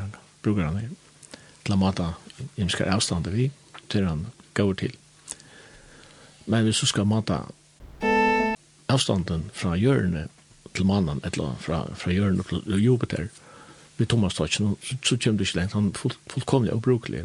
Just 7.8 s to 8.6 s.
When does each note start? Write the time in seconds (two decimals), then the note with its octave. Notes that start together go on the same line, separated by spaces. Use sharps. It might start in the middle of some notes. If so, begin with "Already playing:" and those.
8.02 G#3 B3 A4
8.40 A3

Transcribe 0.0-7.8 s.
Han bruker han til å mata imskar avstande vi til han går til. Men hvis du skal mata